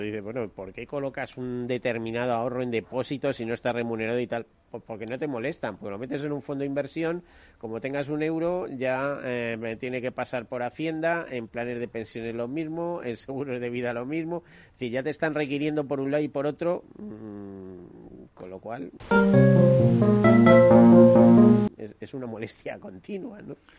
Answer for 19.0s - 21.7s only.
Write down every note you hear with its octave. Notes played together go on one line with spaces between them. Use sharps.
G3 A#4
C3 C#5
F3
A#2
G#3
A#2 E5
F3 E5
A#2
F3
A#2
G#3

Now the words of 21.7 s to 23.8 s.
es, es una molestia continua, ¿no?